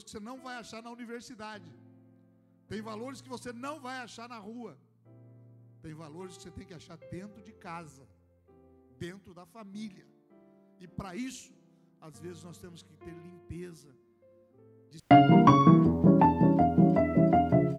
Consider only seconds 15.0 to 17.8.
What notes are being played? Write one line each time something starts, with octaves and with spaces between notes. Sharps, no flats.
C#3 F5
E3 G3 A#3
C#3 C#6
E3 G3 A#3
E2
E3 G3 C#4
E2 A5
E3 G3 C#4
E2 F5
E3 G3 C#4
E2 E5
E3 G3 C#4
E2 F5
C#3 F3 C#4 E5